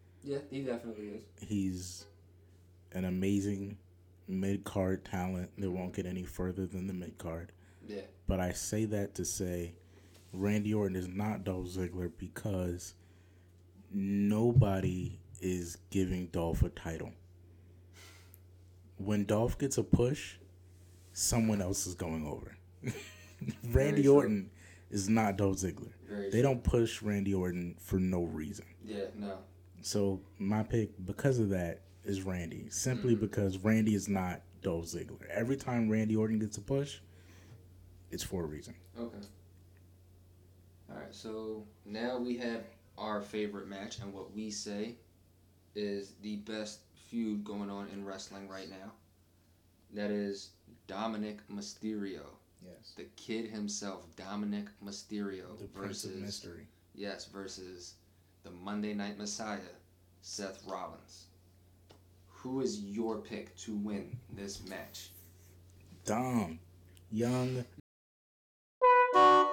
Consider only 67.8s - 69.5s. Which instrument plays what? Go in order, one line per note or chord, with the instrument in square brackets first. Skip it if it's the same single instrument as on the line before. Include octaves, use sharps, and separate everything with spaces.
[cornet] B4
[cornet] D4 [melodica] F#4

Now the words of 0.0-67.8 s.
Yeah, he definitely is. He's an amazing mid card talent that won't get any further than the mid card. Yeah. But I say that to say Randy Orton is not Dolph Ziggler because nobody is giving Dolph a title. When Dolph gets a push, someone else is going over. Randy true. Orton is not Dolph Ziggler. Very They don't push Randy Orton for no reason. Yeah, no. So my pick because of that is Randy. Simply mm-hmm. because Randy is not Dolph Ziggler. Every time Randy Orton gets a push, it's for a reason. Okay. All right, so now we have our favorite match, and what we say is the best feud going on in wrestling right now. That is Dominic Mysterio, Yes. the kid himself, Dominic Mysterio, The Prince of versus Mystery. yes, versus the Monday Night Messiah, Seth Rollins. Who is your pick to win this match? Dom. Young